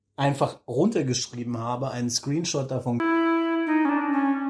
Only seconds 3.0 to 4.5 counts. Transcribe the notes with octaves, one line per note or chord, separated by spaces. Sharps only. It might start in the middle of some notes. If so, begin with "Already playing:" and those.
Already playing: E4
D#4
C#4
D4
C#4